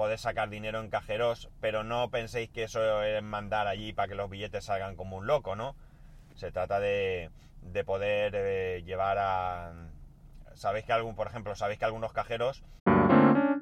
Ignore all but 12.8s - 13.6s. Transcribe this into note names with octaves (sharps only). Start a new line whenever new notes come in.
D2 G2 F#3 A#3
D3 A3 A#3 C4 C#4 F4
C#4 D4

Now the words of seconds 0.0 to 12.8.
sacar dinero en cajeros, pero no penséis que eso es mandar allí para que los billetes salgan como un loco, ¿no? Se trata de, de poder eh, llevar a... Sabéis que algún, por ejemplo, sabéis que algunos cajeros